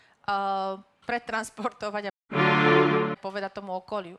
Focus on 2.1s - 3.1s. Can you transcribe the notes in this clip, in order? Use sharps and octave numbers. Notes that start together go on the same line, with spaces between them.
D3 F#3 A3 D4 F4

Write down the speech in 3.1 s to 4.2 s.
a povedať tomu okoliu.